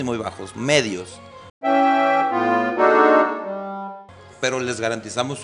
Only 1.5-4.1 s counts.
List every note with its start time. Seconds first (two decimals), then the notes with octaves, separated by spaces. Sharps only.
1.64 E3 C#4 E5 G5
2.31 A2 B3 F4
2.77 G#3 A#3 D4 D#4 F#4 A4
3.43 G3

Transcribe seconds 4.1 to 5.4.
pero les garantizamos